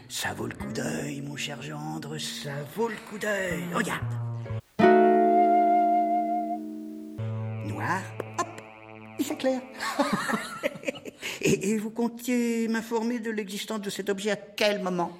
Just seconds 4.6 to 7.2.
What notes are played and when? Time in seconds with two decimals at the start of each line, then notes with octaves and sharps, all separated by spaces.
4.79 A3 D#4 F#4 F5